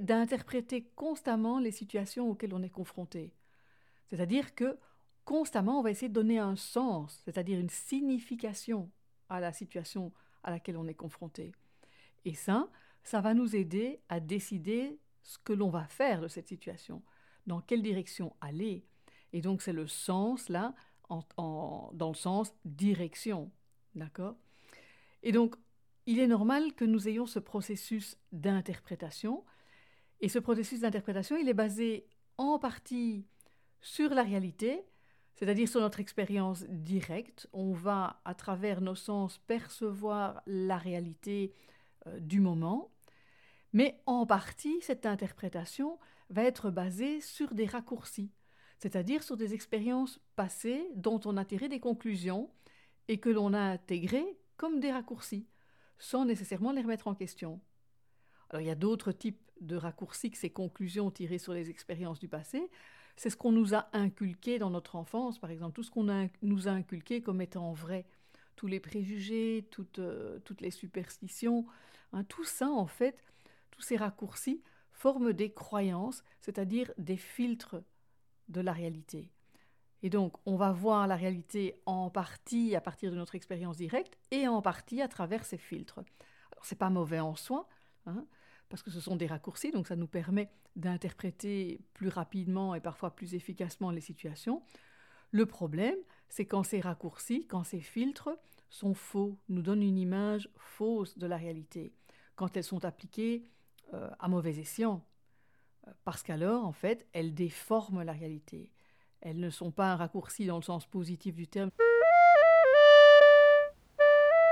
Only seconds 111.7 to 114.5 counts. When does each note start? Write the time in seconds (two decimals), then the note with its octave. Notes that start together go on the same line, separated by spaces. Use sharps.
111.80 A#4
112.03 E5
112.11 F5
112.36 D5
112.43 E5
112.64 C5
112.74 D5
113.21 D5
114.00 D5
114.32 E5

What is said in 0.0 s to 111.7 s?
d'interpréter constamment les situations auxquelles on est confronté. C'est-à-dire que constamment, on va essayer de donner un sens, c'est-à-dire une signification à la situation à laquelle on est confronté. Et ça, ça va nous aider à décider ce que l'on va faire de cette situation, dans quelle direction aller, et donc c'est le sens là, dans le sens direction. D'accord? Et donc, il est normal que nous ayons ce processus d'interprétation. Et ce processus d'interprétation, il est basé en partie sur la réalité, c'est-à-dire sur notre expérience directe. On va, à travers nos sens, percevoir la réalité euh, du moment. Mais en partie, cette interprétation va être basée sur des raccourcis c'est-à-dire sur des expériences passées dont on a tiré des conclusions et que l'on a intégrées comme des raccourcis, sans nécessairement les remettre en question. Alors il y a d'autres types de raccourcis que ces conclusions tirées sur les expériences du passé. C'est ce qu'on nous a inculqué dans notre enfance, par exemple, tout ce qu'on nous a inculqué comme étant vrai, tous les préjugés, toutes, euh, toutes les superstitions, hein, tout ça en fait, tous ces raccourcis forment des croyances, c'est-à-dire des filtres de la réalité. Et donc, on va voir la réalité en partie à partir de notre expérience directe et en partie à travers ces filtres. Alors, c'est pas mauvais en soi, hein, parce que ce sont des raccourcis, donc ça nous permet d'interpréter plus rapidement et parfois plus efficacement les situations. Le problème, c'est quand ces raccourcis, quand ces filtres sont faux, nous donnent une image fausse de la réalité, quand elles sont appliquées euh, à mauvais escient, euh, parce qu'alors, en fait, elles déforment la réalité. Elles ne sont pas un raccourci dans le sens positif du terme,